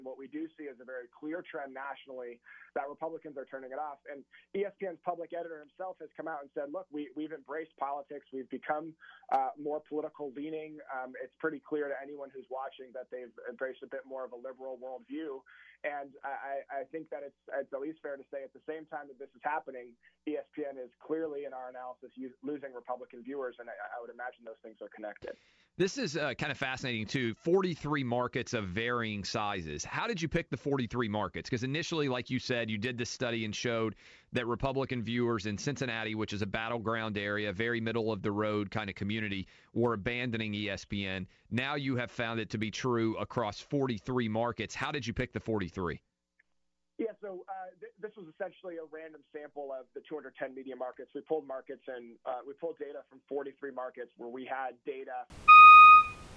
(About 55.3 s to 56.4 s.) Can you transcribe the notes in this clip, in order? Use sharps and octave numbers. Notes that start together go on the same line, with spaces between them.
D#6